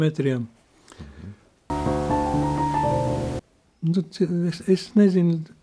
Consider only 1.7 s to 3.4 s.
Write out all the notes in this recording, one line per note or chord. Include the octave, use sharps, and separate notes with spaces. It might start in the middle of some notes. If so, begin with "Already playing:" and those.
Already playing: D2 A#5
D2
D2 A5
G5
D3
A#5
D3 A#5
A5
E1 D5
C5
D2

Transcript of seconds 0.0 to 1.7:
metriem. Mhm.